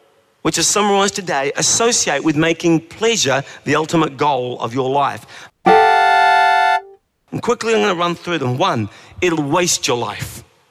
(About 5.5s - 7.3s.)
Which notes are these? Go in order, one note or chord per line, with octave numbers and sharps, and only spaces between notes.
G4 A4 D#5 F5 F#5 A5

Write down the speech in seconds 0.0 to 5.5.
which is summarized today, associate with making pleasure the ultimate goal of your life.